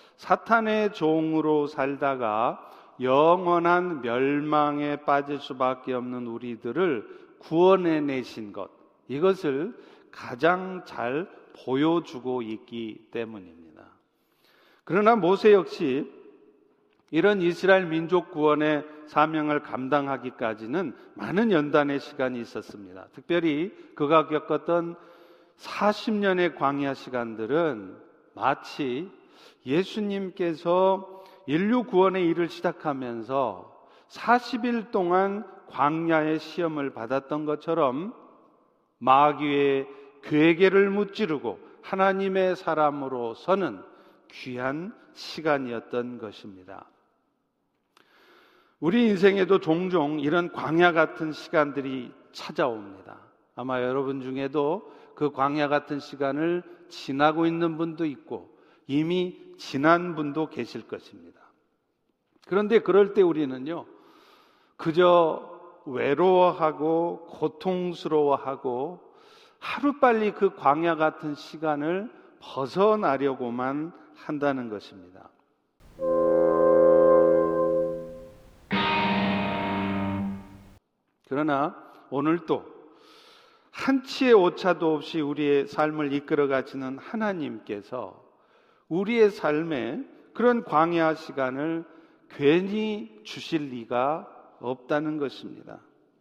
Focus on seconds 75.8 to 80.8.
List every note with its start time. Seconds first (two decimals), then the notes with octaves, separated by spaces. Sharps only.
75.99 E2 C5
78.72 G2 D#4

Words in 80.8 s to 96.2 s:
그러나 오늘도 한치의 오차도 없이 우리의 삶을 이끌어 가시는 하나님께서 우리의 삶에 그런 광야 시간을 괜히 주실 리가 없다는 것입니다.